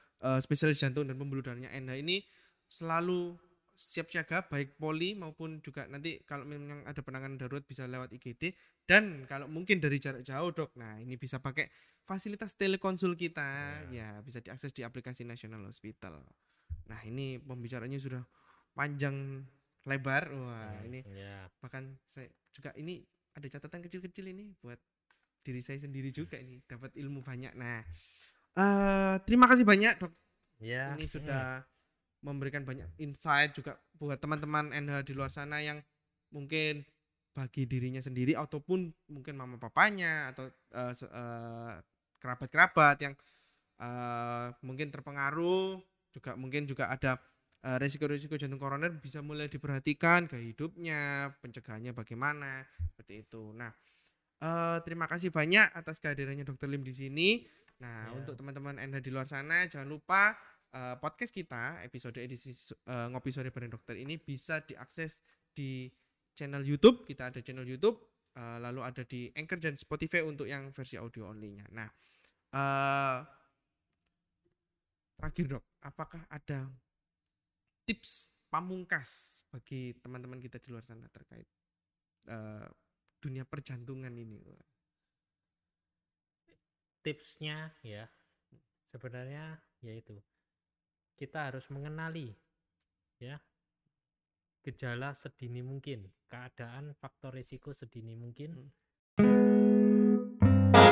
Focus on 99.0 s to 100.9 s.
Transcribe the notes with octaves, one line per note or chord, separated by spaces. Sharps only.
G#3 B3
G2 C4
F2 G#3 A#3